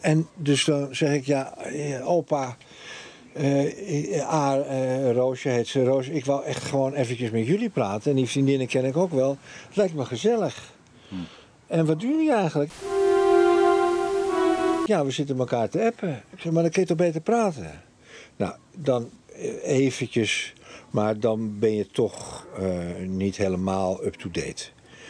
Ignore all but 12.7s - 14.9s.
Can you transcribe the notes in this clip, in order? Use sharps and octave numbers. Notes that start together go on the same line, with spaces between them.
F4 G4
E4 F#4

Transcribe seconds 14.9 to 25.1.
Ja, we zitten elkaar te appen. Ik zeg, maar dan kun je toch beter praten? Nou, dan eventjes, maar dan ben je toch eh, niet helemaal up-to-date.